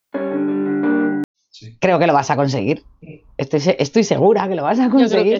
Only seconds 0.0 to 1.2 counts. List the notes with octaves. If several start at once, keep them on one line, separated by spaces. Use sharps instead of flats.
G3 C#4
D3
G3
D3
G3 A#3 D4
D3